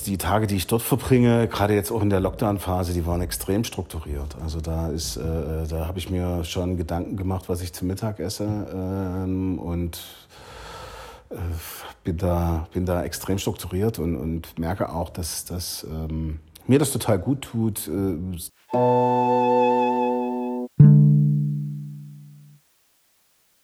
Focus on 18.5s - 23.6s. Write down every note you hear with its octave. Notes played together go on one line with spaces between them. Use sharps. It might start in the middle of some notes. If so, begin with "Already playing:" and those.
B2 B4 A5
D3 G#3